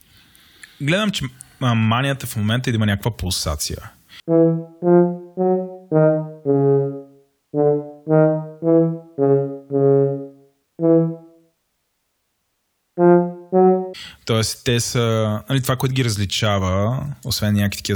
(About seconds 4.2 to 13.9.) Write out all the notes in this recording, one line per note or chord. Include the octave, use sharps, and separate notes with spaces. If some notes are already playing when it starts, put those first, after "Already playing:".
E3
F3
F#3
D#3
C#3
D3
D#3
E3
C#3
C#3
E3
F3
F#3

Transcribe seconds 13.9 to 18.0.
Тоест, те са. Нали, това, което ги различава, освен някакви такива